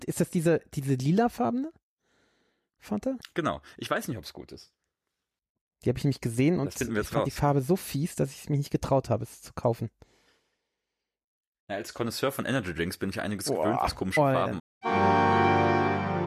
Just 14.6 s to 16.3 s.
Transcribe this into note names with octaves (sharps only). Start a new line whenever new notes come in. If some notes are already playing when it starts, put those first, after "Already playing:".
G2 D3 F3 G3 A#3 F#4 G5